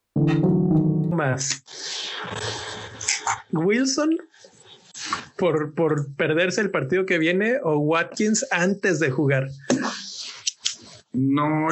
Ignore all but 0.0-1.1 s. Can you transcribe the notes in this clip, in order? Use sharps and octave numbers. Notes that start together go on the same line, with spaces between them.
D3 E3
E3 F#3
D#3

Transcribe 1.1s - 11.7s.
más? ¿Wilson por, por perderse el partido que viene o Watkins antes de jugar? No,